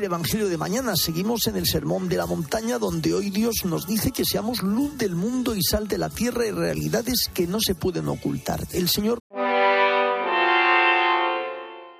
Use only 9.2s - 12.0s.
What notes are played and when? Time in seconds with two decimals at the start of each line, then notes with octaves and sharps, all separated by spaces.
9.34 G3 B3
10.21 C#3 C4 F4 F#4 A4 C5